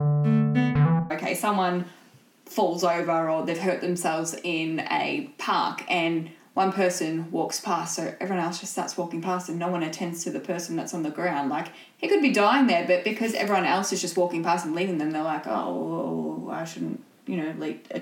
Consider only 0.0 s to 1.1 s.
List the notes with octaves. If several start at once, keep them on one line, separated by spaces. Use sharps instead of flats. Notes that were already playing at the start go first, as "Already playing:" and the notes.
Already playing: D3
A3
B3
D3
E3